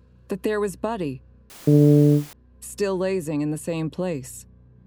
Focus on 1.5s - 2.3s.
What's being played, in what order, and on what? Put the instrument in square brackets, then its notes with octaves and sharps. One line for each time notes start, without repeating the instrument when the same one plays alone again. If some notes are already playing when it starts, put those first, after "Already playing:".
[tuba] D3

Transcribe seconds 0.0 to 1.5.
that there was Buddy,